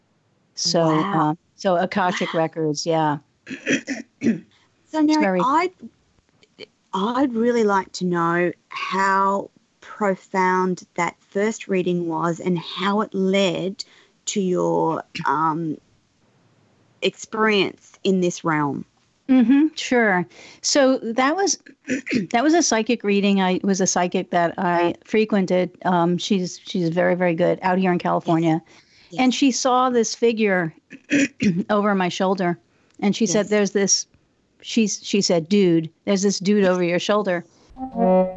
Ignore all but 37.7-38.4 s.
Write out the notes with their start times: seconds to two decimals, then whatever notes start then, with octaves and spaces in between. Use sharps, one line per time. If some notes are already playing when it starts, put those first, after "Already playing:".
37.79 C4
37.94 F#3 A#3